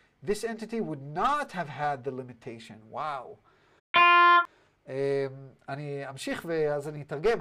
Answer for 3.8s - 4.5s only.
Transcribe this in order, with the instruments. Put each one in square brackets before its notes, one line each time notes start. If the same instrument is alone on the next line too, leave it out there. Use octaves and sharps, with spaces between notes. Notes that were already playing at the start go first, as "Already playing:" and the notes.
[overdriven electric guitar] F4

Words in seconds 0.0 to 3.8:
this entity would not have had the limitation. Wow.